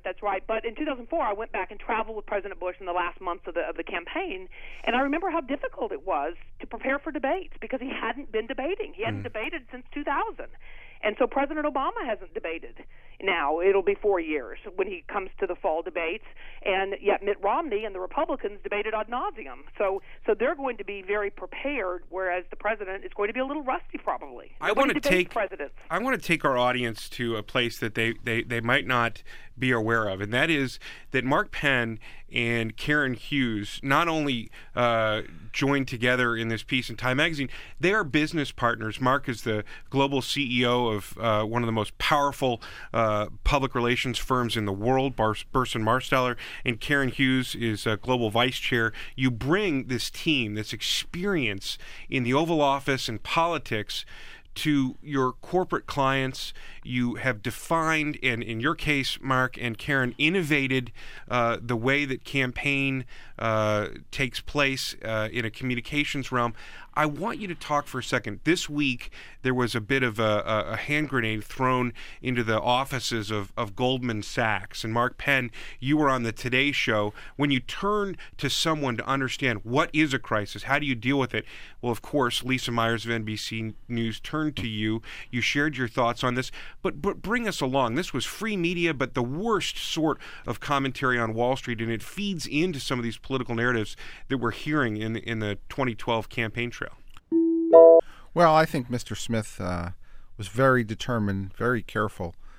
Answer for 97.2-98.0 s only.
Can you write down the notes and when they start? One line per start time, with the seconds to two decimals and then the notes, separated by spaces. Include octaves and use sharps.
97.32 E4
97.71 G#4 B4 E5 B5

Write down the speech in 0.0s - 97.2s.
That's right. But in 2004, I went back and traveled with President Bush in the last months of the of the campaign, and I remember how difficult it was to prepare for debates because he hadn't been debating. He hadn't mm. debated since 2000, and so President Obama hasn't debated. Now it'll be four years when he comes to the fall debates, and yet Mitt Romney and the Republicans debated ad nauseum. So so they're going to be very prepared, whereas the president is going to be a little rusty probably. I want to take presidents. I want to take our audience to a place that they, they, they might not be aware of, and that is that Mark Penn and Karen Hughes not only uh, joined together in this piece in Time Magazine, they are business partners. Mark is the global CEO of uh, one of the most powerful uh, public relations firms in the world, Bar- Burson Marsteller, and Karen Hughes is a global vice chair. You bring this team, this experience in the Oval Office and politics to your corporate clients. You have defined, and in your case, Mark and Karen, innovated uh, the way that campaign uh, takes place uh, in a communications realm. I want you to talk for a second. This week, there was a bit of a, a hand grenade thrown into the offices of, of Goldman Sachs. And Mark Penn, you were on the Today Show. When you turn to someone to understand what is a crisis, how do you deal with it? Well, of course, Lisa Myers of NBC News turned to you. You shared your thoughts on this, but, but bring us along. This was free media, but the worst sort of commentary on Wall Street, and it feeds into some of these political narratives that we're hearing in, in the 2012 campaign trail.